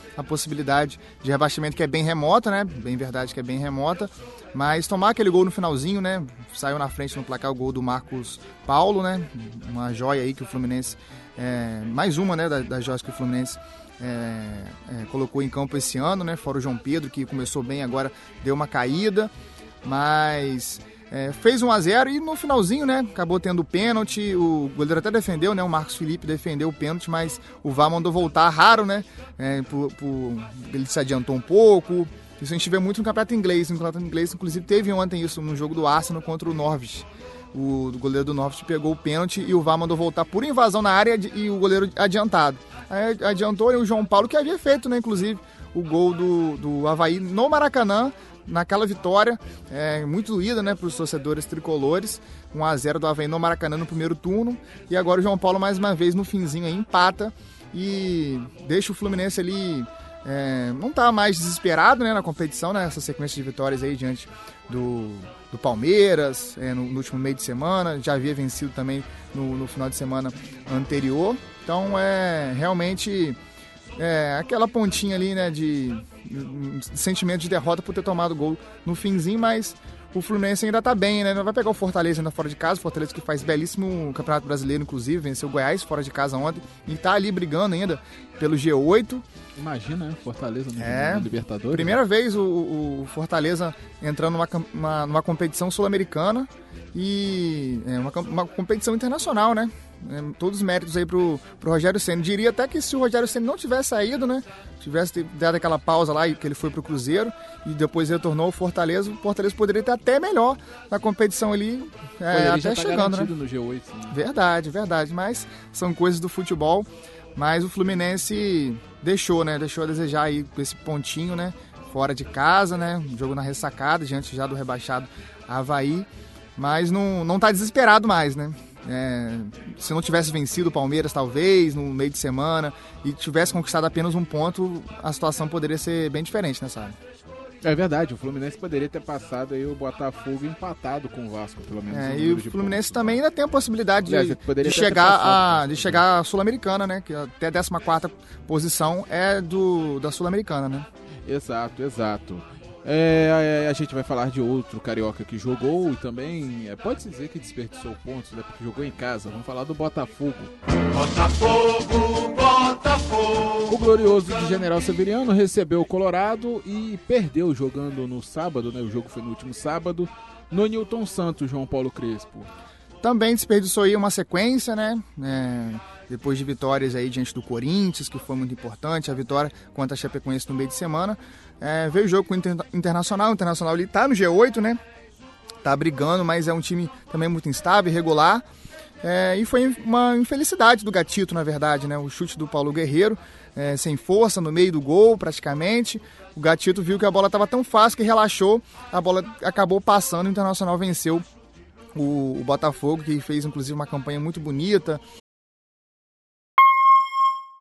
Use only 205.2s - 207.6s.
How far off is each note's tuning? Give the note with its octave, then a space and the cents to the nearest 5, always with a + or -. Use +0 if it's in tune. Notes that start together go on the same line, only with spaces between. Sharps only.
C6 +45